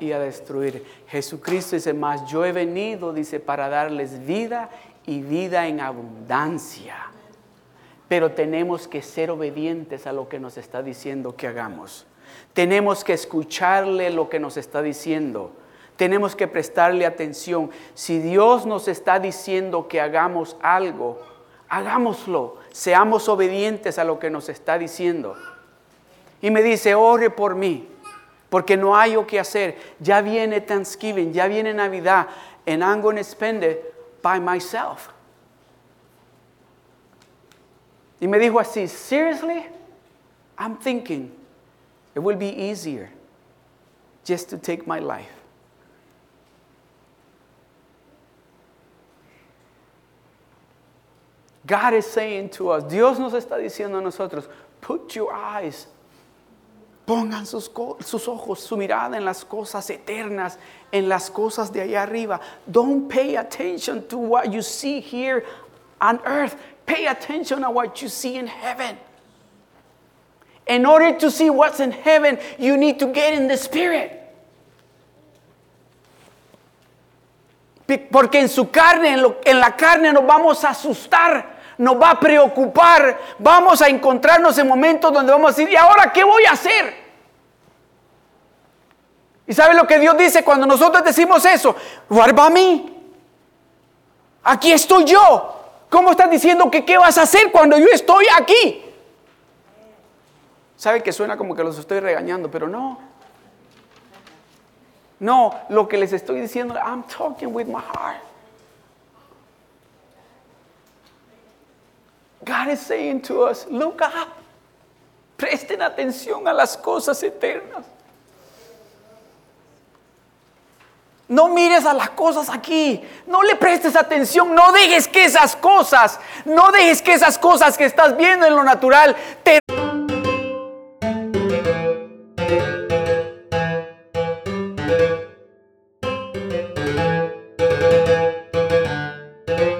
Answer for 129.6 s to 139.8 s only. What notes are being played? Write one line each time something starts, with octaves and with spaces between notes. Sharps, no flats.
C4
D4
C4
C4
A3
G3
F3
E3
F3
F3
D3
E3
E3
E3
E3
G3
D3
E3
E3
C4
G3
F3
D3
D3
E3
E3
D3
E3
E3
E3
E3
E3
D3
E3
F3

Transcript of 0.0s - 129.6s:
y a destruir. Jesucristo dice más, yo he venido, dice, para darles vida y vida en abundancia. Pero tenemos que ser obedientes a lo que nos está diciendo que hagamos. Tenemos que escucharle lo que nos está diciendo. Tenemos que prestarle atención. Si Dios nos está diciendo que hagamos algo, hagámoslo, seamos obedientes a lo que nos está diciendo. Y me dice, ore por mí, porque no hay o que hacer. Ya viene Thanksgiving, ya viene Navidad, and I'm going to spend it by myself. Y me dijo así, seriously, I'm thinking it will be easier just to take my life. God is saying to us, Dios nos está diciendo a nosotros, put your eyes, pongan sus, sus, ojos, su mirada en las cosas eternas, en las cosas de allá arriba. Don't pay attention to what you see here on earth. Pay attention to what you see in heaven. In order to see what's in heaven, you need to get in the spirit. Porque en su carne, en, lo, en la carne nos vamos a asustar nos va a preocupar. Vamos a encontrarnos en momentos donde vamos a decir, ¿y ahora qué voy a hacer? ¿Y sabe lo que Dios dice cuando nosotros decimos eso? What about me? Aquí estoy yo. ¿Cómo estás diciendo que qué vas a hacer cuando yo estoy aquí? Sabe que suena como que los estoy regañando, pero no. No, lo que les estoy diciendo, I'm talking with my heart. God is saying to us, look up. Presten atención a las cosas eternas. No mires a las cosas aquí. No le prestes atención. No dejes que esas cosas, no dejes que esas cosas que estás viendo en lo natural te